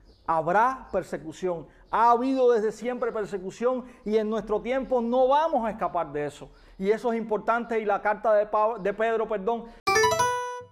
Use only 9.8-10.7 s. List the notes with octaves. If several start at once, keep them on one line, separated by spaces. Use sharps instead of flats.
G4
A4
B5
E5
B4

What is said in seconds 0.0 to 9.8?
Habrá persecución, ha habido desde siempre persecución y en nuestro tiempo no vamos a escapar de eso. Y eso es importante y la carta de, Pedro, perdón,